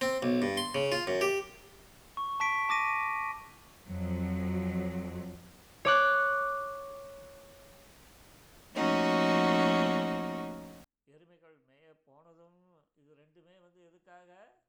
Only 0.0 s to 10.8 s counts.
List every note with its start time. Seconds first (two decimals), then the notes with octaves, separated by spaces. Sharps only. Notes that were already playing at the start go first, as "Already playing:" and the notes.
0.01 C4
0.23 B1
0.42 G2
0.57 C6
0.75 C#3
0.92 F4
1.07 F#2
1.21 G4
2.17 C#6
2.40 A5 C#6 B6 D7
2.69 A5 D6 A#6 D#7
3.86 F2 F#3
5.85 C#5 D6 F#6
8.75 F3 A3 A#3 C#4 D#4 F#4